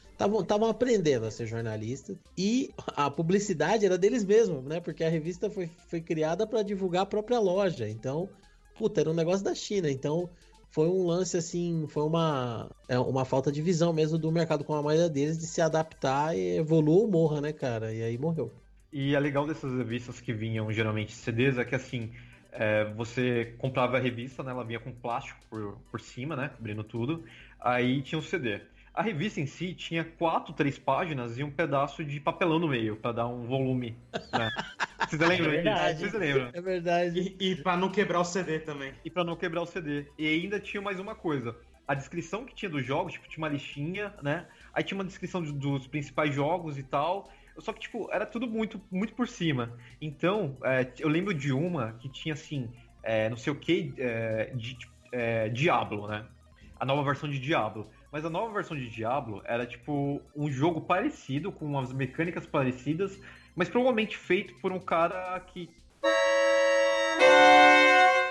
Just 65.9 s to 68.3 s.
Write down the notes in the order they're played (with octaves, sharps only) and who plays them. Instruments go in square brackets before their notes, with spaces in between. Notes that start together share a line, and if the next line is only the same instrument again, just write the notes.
[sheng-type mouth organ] E4 A#5 [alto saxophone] C#5
[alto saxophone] D4 [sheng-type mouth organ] F#4 F#5 [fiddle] C5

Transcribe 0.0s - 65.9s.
Estavam aprendendo a ser jornalistas. E a publicidade era deles mesmos, né? Porque a revista foi, foi criada para divulgar a própria loja. Então, puta, era um negócio da China. Então, foi um lance assim, foi uma, é, uma falta de visão mesmo do mercado com a maioria deles de se adaptar e evolua ou morra, né, cara? E aí morreu. E é legal dessas revistas que vinham geralmente CDs é que assim, é, você comprava a revista, né? Ela vinha com plástico por, por cima, né? Cobrindo tudo. Aí tinha o CD. A revista em si tinha quatro, três páginas e um pedaço de papelão no meio, pra dar um volume. Né? Vocês lembram É verdade. Vocês lembram? É verdade. E, e pra não quebrar o CD também. E pra não quebrar o CD. E ainda tinha mais uma coisa. A descrição que tinha dos jogos, tipo, tinha uma listinha, né? Aí tinha uma descrição de- dos principais jogos e tal. Só que, tipo, era tudo muito, muito por cima. Então, é, eu lembro de uma que tinha, assim, é, não sei o que, é, de, é, Diablo, né? A nova versão de Diablo. Mas a nova versão de Diablo era, tipo, um jogo parecido, com umas mecânicas parecidas, mas provavelmente feito por um cara que,